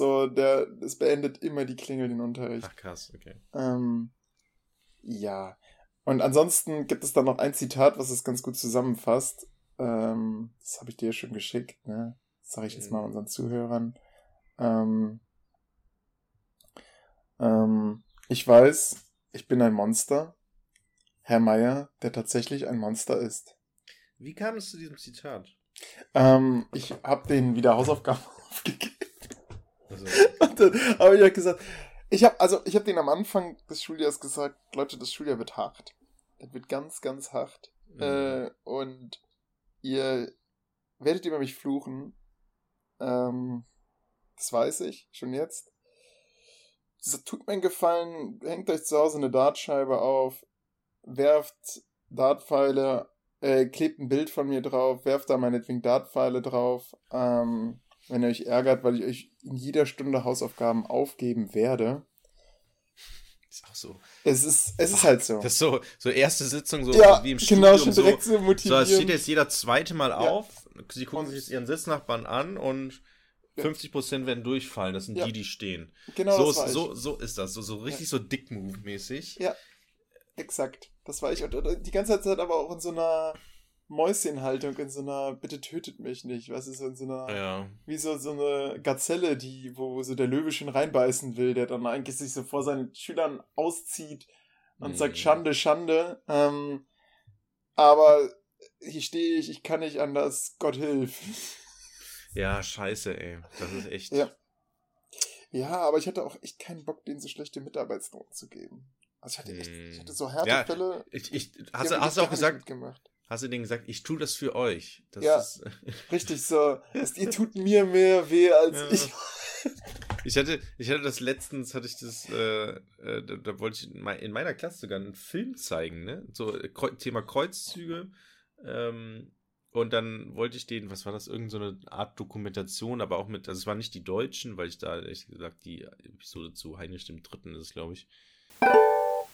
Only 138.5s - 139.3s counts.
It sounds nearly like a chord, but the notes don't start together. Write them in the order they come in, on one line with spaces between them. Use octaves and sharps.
G5 B4 D5 A4